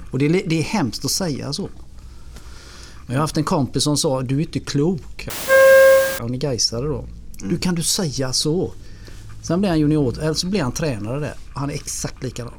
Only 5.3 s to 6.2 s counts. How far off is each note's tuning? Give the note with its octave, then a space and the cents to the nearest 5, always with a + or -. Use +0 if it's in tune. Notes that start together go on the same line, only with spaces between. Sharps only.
C5 +40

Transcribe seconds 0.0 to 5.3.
Och det är, det är hemskt att säga så. Men jag har haft en kompis som sa du är inte klok.